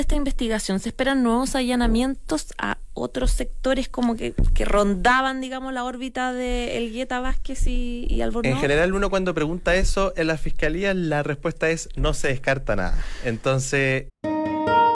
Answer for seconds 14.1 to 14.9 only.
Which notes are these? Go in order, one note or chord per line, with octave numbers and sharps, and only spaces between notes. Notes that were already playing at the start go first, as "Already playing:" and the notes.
D#4
D#4
A#4